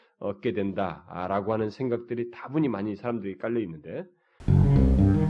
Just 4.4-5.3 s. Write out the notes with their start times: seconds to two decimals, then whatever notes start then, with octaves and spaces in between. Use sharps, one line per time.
4.48 F#1
4.64 C#3
4.76 C2
4.98 G2
5.14 D#3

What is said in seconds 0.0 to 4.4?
얻게 된다라고 하는 생각들이 다분히 많이 사람들이 깔려 있는데